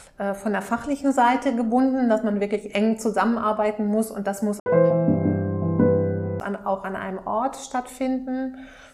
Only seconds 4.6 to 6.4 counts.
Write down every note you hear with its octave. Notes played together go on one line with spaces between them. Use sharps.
B4
E3 C5
E3
G2
G2
E3
E3
G2 B4